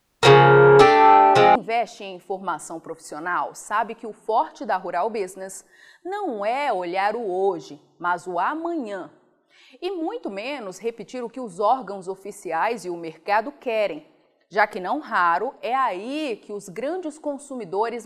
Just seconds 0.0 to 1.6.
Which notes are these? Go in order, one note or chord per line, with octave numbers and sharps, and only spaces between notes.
C#3 F3 A#3
A3 D4 G4
F3 G#3 C4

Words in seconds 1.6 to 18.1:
investe em formação profissional sabe que o forte da Rural Business não é olhar o hoje, mas o amanhã. E muito menos repetir o que os órgãos oficiais e o mercado querem, já que não raro é aí que os grandes consumidores